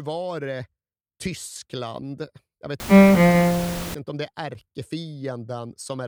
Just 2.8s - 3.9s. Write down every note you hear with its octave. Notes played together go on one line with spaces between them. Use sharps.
G3
F3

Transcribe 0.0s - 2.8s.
var det Tyskland. Jag vet